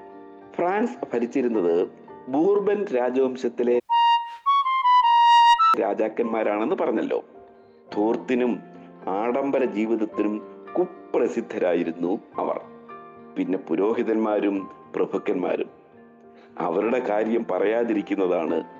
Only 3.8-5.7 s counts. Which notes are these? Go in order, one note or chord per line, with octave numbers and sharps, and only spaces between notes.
A#5
C#6
C6
B5
A#5
E6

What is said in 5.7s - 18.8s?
രാജാക്കന്മാരാണെന്ന് പറഞ്ഞല്ലോ. ധൂർത്തിനും ആഡംബര ജീവിതത്തിനും കുപ്രസിദ്ധരായിരുന്നു അവർ. പിന്നെ പുരോഹിതന്മാരും പ്രഭുക്കന്മാരും. അവരുടെ കാര്യം പറയാതിരിക്കുന്നതാണ്